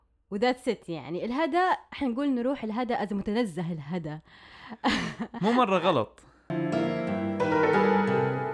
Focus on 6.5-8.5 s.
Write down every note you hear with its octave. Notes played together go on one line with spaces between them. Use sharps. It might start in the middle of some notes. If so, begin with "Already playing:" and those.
Already playing: D3 F3 E4
A#3 E4
G2
D#3 B4
A#4
A4
G3 G#4 A#4
C3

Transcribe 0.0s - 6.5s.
وذات ست يعني. الهدى حنقول نروح الهدى از متنزه الهدى. مو مرة غلط.